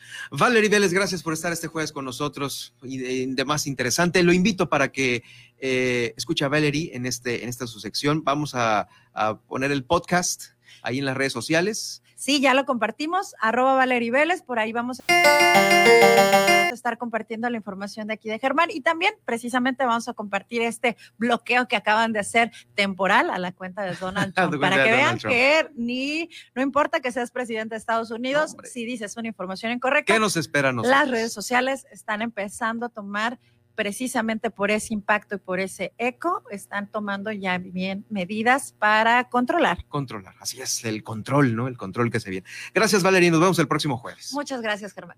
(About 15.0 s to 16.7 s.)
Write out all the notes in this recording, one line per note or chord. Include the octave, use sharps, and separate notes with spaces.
F4
D4
F4
G3
F4
A#3
G3
G3
G3
F4